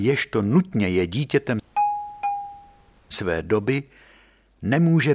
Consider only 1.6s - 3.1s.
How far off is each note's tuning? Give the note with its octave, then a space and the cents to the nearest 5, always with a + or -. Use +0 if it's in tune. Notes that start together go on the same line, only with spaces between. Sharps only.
G#5 -10
G#5 -45